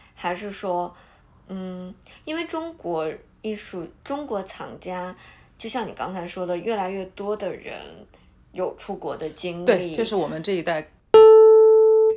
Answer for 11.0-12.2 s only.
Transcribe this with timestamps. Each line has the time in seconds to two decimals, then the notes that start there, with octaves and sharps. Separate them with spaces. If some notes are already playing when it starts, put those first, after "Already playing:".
11.14 A4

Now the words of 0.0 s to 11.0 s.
还是说。嗯，因为中国艺术、中国藏家，就像你刚才说的，越来越多的人有出国的经历，对，这是我们这一代